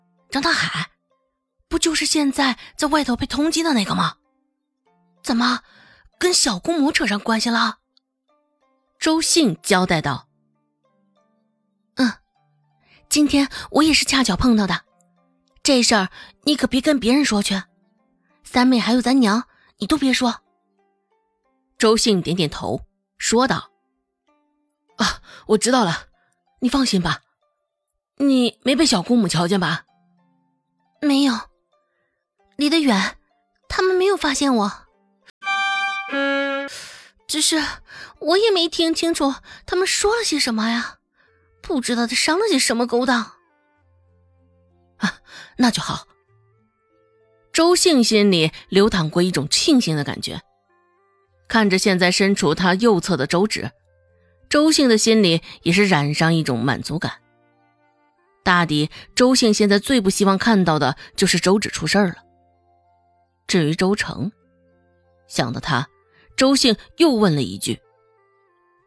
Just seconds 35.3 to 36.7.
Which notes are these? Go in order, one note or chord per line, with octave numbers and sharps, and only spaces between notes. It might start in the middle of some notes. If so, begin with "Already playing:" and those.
G5 D6
C#4